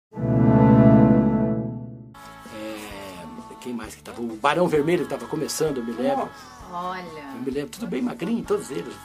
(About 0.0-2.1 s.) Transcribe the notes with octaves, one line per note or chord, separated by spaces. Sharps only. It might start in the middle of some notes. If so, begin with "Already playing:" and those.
C#2 B2 E3 A3